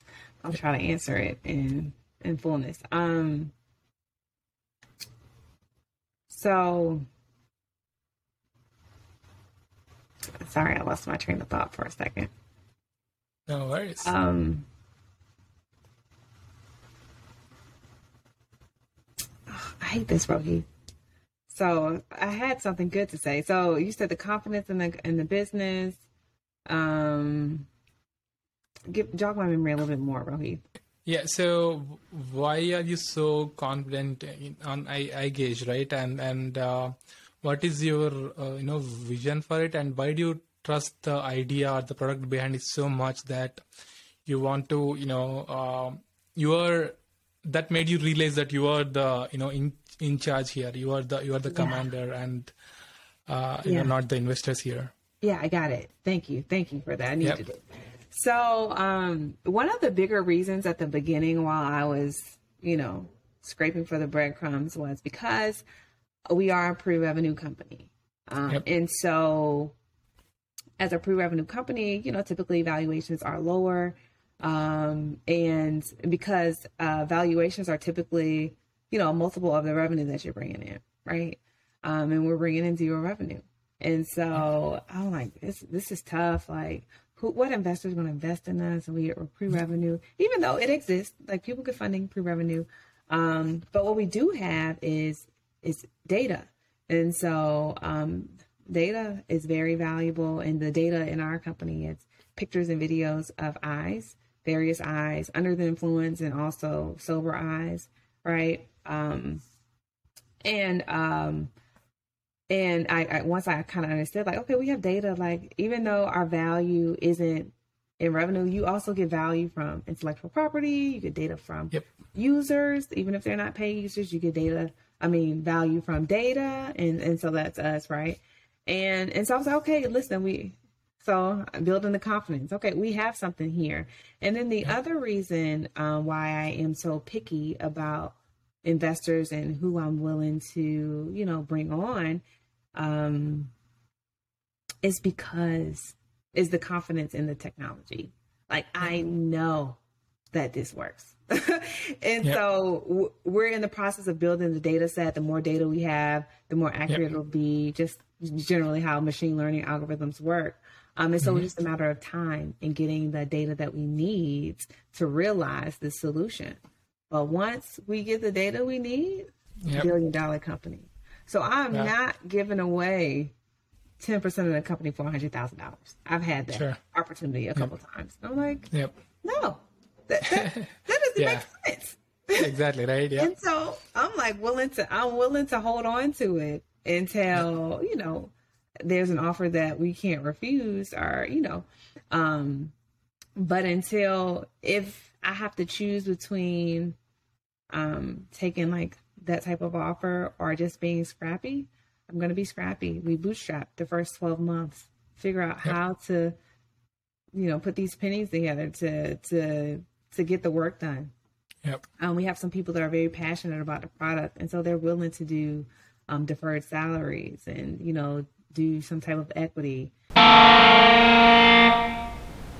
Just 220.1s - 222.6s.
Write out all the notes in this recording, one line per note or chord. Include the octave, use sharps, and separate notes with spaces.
A#3 A4